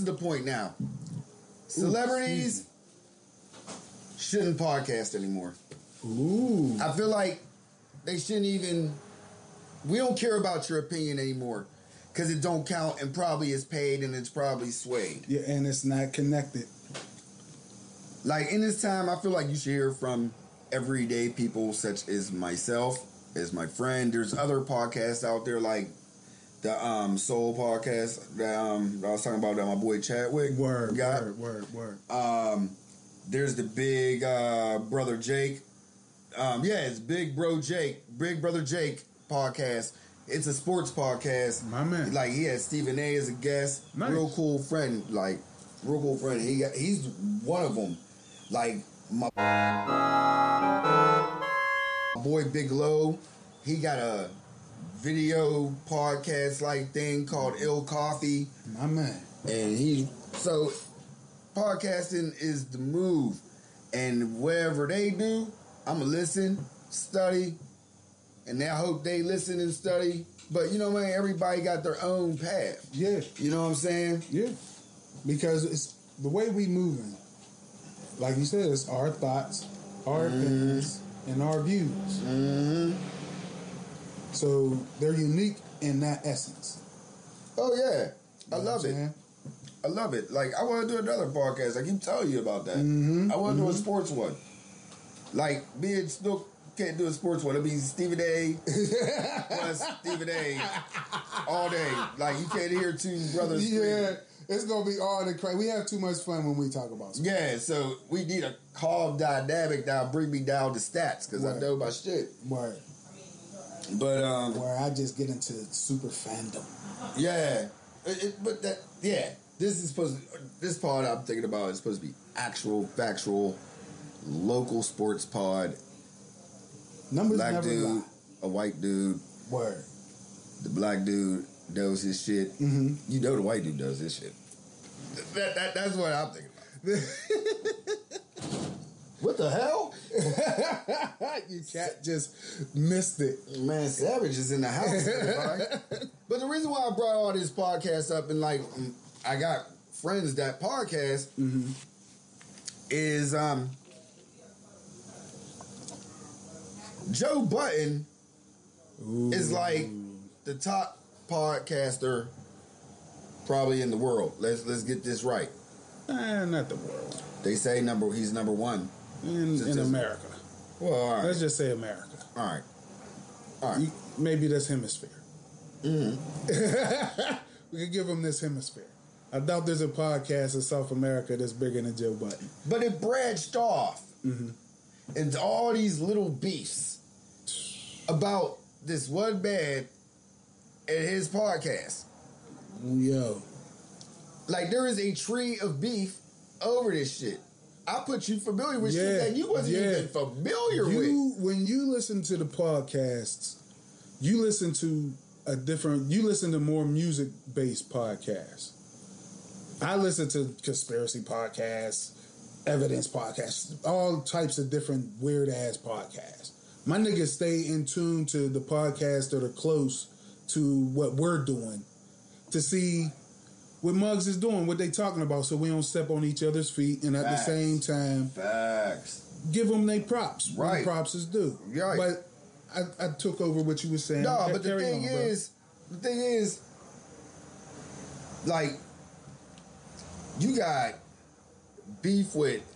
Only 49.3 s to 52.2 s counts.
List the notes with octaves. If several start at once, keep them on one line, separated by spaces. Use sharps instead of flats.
G#2 G#3 B4 F5 G#5 A#5
B2 E3 C#4 G#4 E6
G3 C#4 G5
D#3 F3 A4 B4 E6
C#5 C6